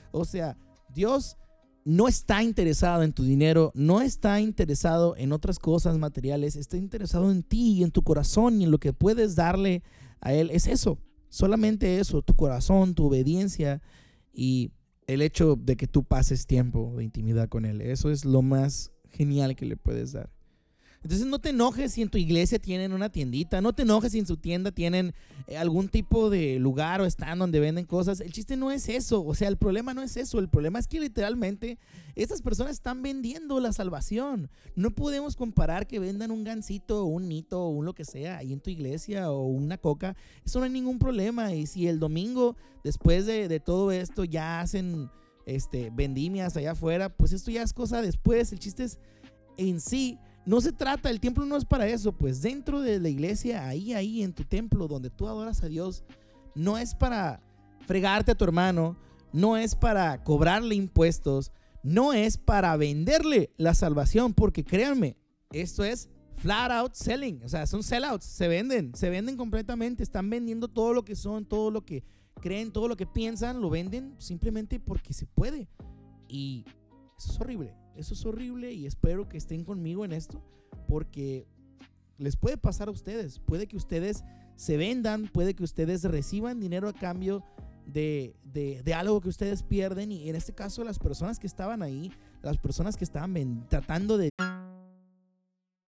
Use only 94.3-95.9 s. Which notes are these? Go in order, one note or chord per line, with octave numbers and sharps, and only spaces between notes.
F#3 F6 G#6